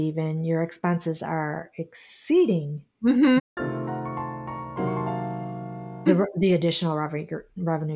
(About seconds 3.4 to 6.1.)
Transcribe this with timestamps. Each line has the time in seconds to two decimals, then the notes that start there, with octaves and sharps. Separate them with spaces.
3.57 C3 D#3 A3 C4 F4 F6 A6
3.87 F#5 A#5
4.05 C#6
4.17 A5 C6
4.47 A#5 C#6
4.76 C3 D#3 F#3 A#3 C6
4.87 C#6
4.96 A5 C6
5.06 F5 A5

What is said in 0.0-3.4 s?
even your expenses are exceeding mm-hmm.